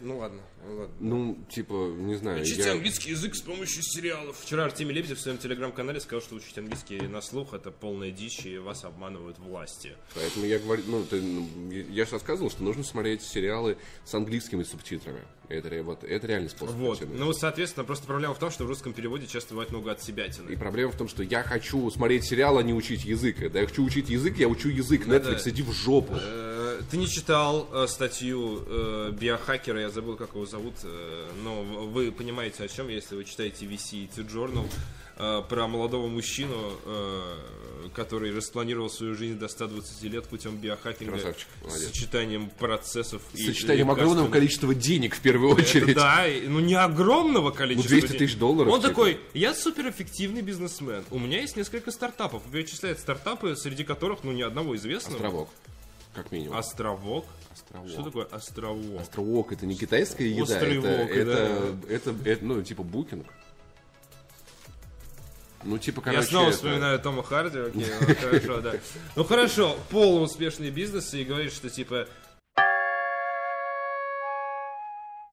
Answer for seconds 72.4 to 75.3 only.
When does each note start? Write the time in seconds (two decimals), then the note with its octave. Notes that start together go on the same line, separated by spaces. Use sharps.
72.58 G4 C#5 F5 G#6 A6
74.22 G#5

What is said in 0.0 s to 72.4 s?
Ну ладно, ну ладно. Ну, типа, не знаю. Учите я- английский язык с помощью сериалов. Вчера Артемий Лебедев в своем телеграм-канале сказал, что учить английский на слух это полная дичь, и вас обманывают власти. Поэтому я говорю, ну, ты, ну, я же рассказывал, что нужно смотреть сериалы с английскими субтитрами. Это, вот, это реальный способ. Вот. Ну, соответственно, просто проблема в том, что в русском переводе часто бывает много от себя И проблема в том, что я хочу смотреть сериал, а не учить язык. Когда я хочу учить язык, я учу язык. Netflix, да. иди в жопу. Э, Ты не читал э, статью э, биохакера, я забыл, как его зовут, э, но вы понимаете, о чем, если вы читаете VCT Journal э, про молодого мужчину, э, который распланировал свою жизнь до 120 лет путем биохакинга Красавчик, молодец. сочетанием процессов и сочетанием огромного количества денег в первую Это очередь. да, и- ну не огромного количества. 200 денег. тысяч долларов, Он типа. такой, я суперэффективный бизнесмен. У меня есть несколько стартапов. Перечисляет стартапы, среди которых, ну, ни одного известного. Островок. Как минимум. Островок. Островок. Что такое островок? Островок это не китайская еда, Острый это, вок, это, это, это, ну, типа букинг. Ну, типа, короче, Я снова это- вспоминаю Тома Харди, окей, ну, хорошо, да. Ну хорошо, полууспешный бизнес и говорит, что типа